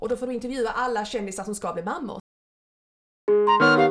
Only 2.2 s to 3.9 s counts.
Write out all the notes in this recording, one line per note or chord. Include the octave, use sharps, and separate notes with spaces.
G#3 G#4
A#5 C6
D#3 B3 C#5 F6
G4 F5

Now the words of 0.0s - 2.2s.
Och då får du intervjua alla kändisar som ska bli mammor.